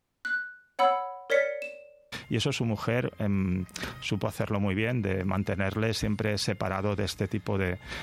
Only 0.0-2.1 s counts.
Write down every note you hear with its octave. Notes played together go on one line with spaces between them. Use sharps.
F#6
C#5 F#5 B5 E6
A#4 C#5 D5 B6 C#7
E7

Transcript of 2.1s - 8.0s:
Y eso su mujer eh, supo hacerlo muy bien, de mantenerle siempre separado de este tipo de,